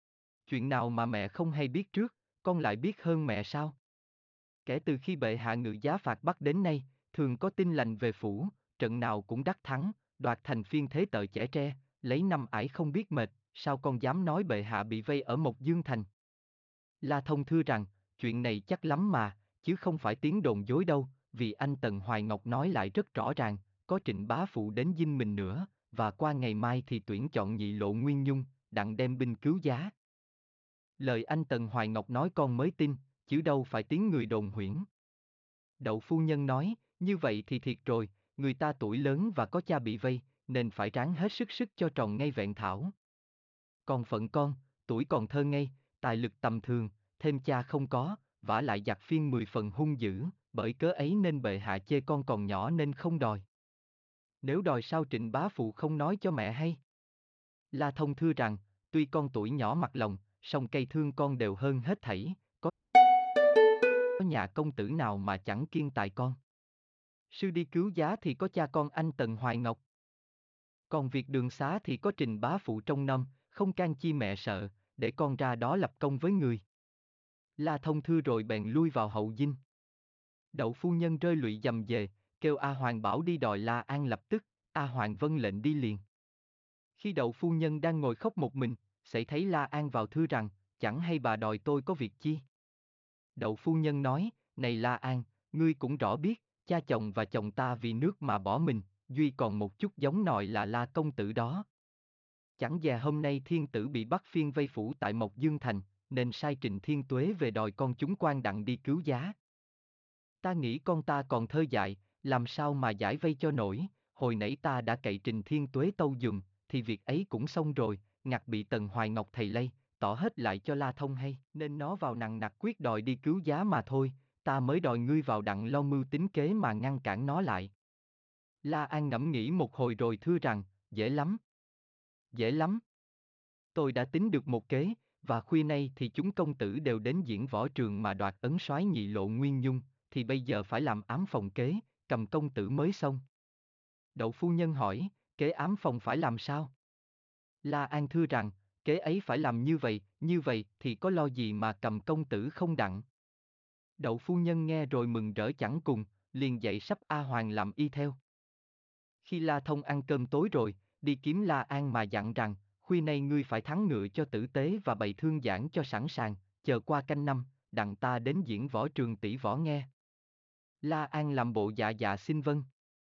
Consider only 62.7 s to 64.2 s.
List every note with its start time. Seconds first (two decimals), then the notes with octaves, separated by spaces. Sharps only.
62.95 F#5
63.36 D5
63.56 A4
63.82 B4